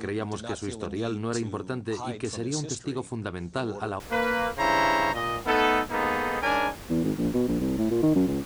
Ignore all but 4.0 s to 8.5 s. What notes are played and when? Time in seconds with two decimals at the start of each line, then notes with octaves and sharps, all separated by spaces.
4.11 A#3 B4
4.58 G2 C#3 E4 C5 C#5 A#5
5.13 A#2 D#5
5.46 A3 B3 D#4 A4
5.90 G#2 A#3 B3 D#4 G#4 A4
6.42 G#2 C#4 D4 A#4 G#5
6.89 E2
7.04 G#1
7.18 A#1
7.34 B2
7.48 A#1
7.60 C2
7.78 A2
7.91 A#2
8.03 D#3
8.15 F#2
8.27 C#2